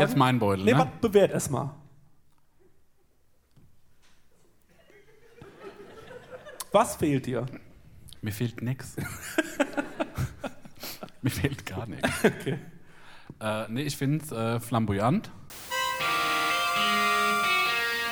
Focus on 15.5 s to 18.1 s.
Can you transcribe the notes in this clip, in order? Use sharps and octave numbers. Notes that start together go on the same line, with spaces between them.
C5 B5
D#3 E4 F5 D6
C5
G#3
F#4
A#3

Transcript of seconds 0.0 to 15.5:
Jetzt mein Beutel, Nee, ne? bewährt es mal. Was fehlt dir? Mir fehlt nix. Mir fehlt gar nichts. Okay. Äh, nee, ich finde es äh, flamboyant.